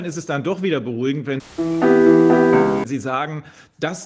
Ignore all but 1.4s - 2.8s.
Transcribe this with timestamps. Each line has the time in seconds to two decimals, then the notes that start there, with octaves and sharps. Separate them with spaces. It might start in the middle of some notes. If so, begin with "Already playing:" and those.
1.58 E3
1.82 B3 E4 G4
2.06 E3
2.30 B3 E4 G4
2.53 C#2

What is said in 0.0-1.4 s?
ist es dann doch wieder beruhigend, wenn